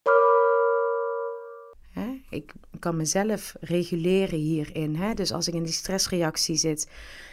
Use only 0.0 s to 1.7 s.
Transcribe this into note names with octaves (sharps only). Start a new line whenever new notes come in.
A#4 C#5 B5 D6 F6